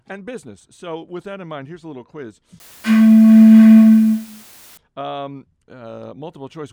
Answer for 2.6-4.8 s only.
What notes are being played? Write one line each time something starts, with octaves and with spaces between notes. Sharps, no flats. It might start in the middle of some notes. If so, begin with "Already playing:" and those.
A3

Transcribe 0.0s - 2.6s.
And business. So, with that in mind, here's a little quiz.